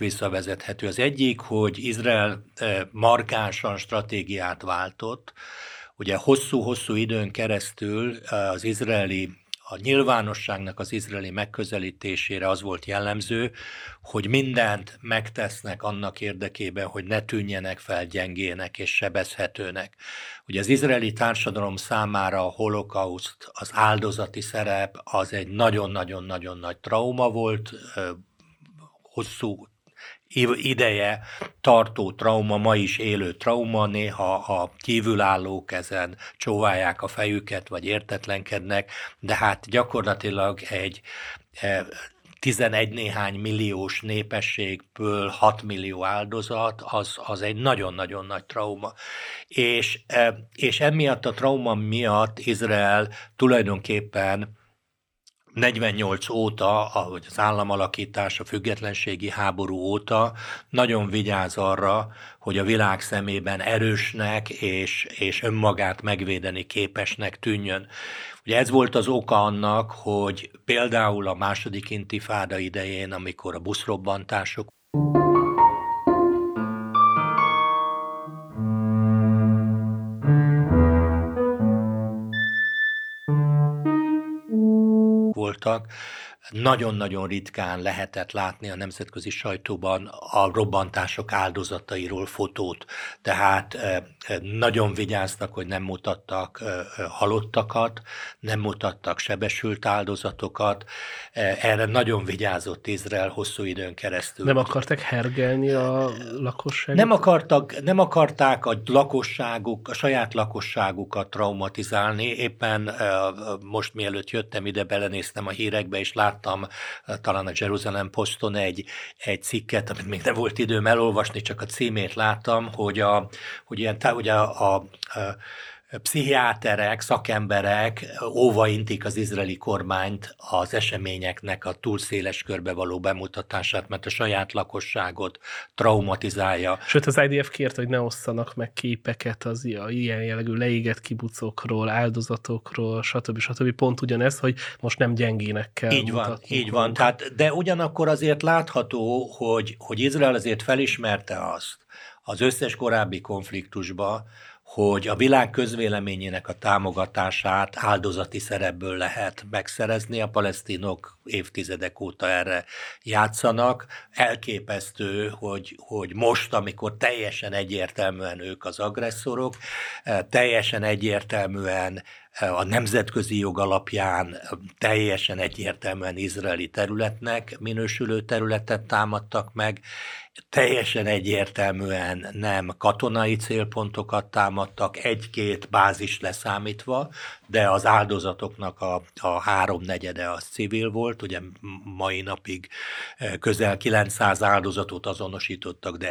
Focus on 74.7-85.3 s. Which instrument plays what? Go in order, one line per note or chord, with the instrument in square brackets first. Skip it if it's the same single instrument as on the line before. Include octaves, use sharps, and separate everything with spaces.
[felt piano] D3
F4
C#6
A#5
F4
[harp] A2
D6
D#3
C#6
[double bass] A2
D3
E2
[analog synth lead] B3
A2
A6
D3
D#4
[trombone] A3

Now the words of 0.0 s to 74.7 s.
visszavezethető. Az egyik, hogy Izrael markánsan stratégiát váltott. Ugye hosszú-hosszú időn keresztül az izraeli a nyilvánosságnak az izraeli megközelítésére az volt jellemző, hogy mindent megtesznek annak érdekében, hogy ne tűnjenek fel gyengének és sebezhetőnek. Ugye az izraeli társadalom számára a holokauszt, az áldozati szerep az egy nagyon-nagyon-nagyon nagy trauma volt, hosszú ideje tartó trauma, ma is élő trauma, néha a kívülállók ezen csóválják a fejüket, vagy értetlenkednek, de hát gyakorlatilag egy 11 e, néhány milliós népességből 6 millió áldozat, az, az egy nagyon-nagyon nagy trauma. És, e, és emiatt a trauma miatt Izrael tulajdonképpen 48 óta, ahogy az államalakítás, a függetlenségi háború óta nagyon vigyáz arra, hogy a világ szemében erősnek és, és önmagát megvédeni képesnek tűnjön. Ugye ez volt az oka annak, hogy például a második intifáda idején, amikor a buszrobbantások